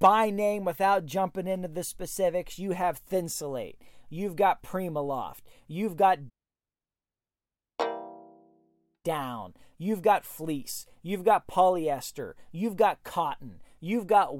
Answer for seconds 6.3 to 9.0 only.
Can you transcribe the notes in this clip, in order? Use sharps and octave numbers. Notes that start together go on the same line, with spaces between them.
E3 G3 A#3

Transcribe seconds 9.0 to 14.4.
down, you've got fleece, you've got polyester, you've got cotton, you've got